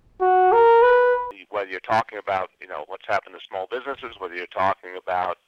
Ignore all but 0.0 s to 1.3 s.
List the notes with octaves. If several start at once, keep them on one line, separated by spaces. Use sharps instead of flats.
F#4
A#4
B4